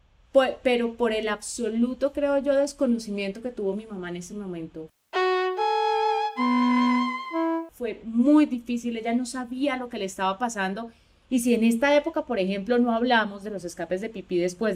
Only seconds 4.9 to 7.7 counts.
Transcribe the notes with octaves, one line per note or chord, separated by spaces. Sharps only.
F#4
A4 G#5
B3 C6
E4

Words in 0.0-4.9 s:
pero por el absoluto, creo yo, desconocimiento que tuvo mi mamá en ese momento.